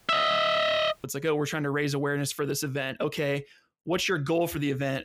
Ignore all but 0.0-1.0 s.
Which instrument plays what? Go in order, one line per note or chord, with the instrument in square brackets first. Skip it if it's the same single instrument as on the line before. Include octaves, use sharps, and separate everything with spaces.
[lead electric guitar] D#5 E5